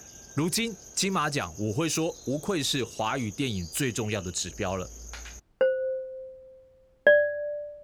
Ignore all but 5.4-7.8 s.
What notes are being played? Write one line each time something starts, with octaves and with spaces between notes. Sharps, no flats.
C5
D5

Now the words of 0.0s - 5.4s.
如今金马奖，我会说，无愧是华语电影最重要的指标了。